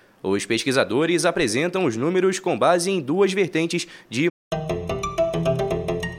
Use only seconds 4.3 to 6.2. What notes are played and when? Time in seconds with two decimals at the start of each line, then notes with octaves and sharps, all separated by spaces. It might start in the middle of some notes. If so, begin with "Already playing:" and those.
4.52 D#3
4.70 F2
4.90 G2
5.03 D6
5.18 E4
5.34 E2
5.46 C3
5.59 G3
5.71 F2
5.89 F2
6.03 A#5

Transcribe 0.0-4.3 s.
Os pesquisadores apresentam os números com base em duas vertentes de